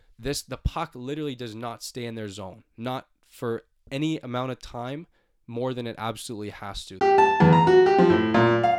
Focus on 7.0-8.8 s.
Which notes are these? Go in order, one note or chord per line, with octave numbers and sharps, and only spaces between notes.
G4
A5
E2
A#5
F#4
G4
F3
A2
A#2
F5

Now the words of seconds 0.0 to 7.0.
This the puck literally does not stay in their zone, not for any amount of time more than it absolutely has to.